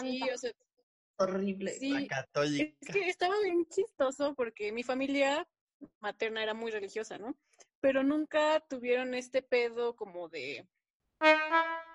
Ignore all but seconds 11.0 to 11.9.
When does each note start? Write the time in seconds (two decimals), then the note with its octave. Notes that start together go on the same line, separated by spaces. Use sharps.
11.23 D#4
11.52 E4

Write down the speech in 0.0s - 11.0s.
Sí, o sea, Horrible. sí, La católica. es que estaba bien chistoso porque mi familia materna era muy religiosa, ¿no? Pero nunca tuvieron este pedo como de,